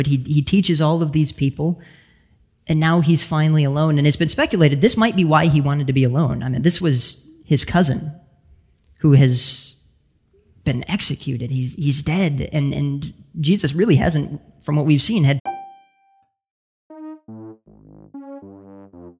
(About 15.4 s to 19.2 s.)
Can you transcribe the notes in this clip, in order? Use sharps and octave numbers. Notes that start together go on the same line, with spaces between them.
G5
D#4
A2
G#1
G#1
C#4
G2
F2